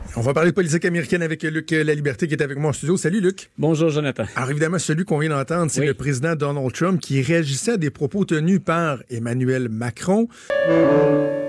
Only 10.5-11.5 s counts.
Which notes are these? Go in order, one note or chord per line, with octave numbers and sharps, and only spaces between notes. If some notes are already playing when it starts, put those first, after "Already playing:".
Already playing: C#5 D5
E3
C#5
C#3
D3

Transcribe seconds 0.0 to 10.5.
On va parler de politique américaine avec Luc La Liberté qui est avec moi en studio. Salut Luc. Bonjour, Jonathan. Alors évidemment, celui qu'on vient d'entendre, c'est Oui. le président Donald Trump qui réagissait à des propos tenus par Emmanuel Macron,